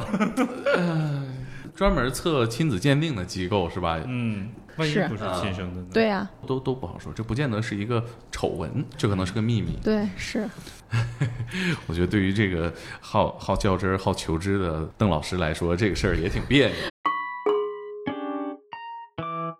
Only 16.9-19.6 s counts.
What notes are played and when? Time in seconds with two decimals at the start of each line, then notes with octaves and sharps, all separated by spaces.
17.06 B5 C#6
17.46 G#4 C6
18.07 C#4 D4 G4
18.73 A#5
19.18 E3 D6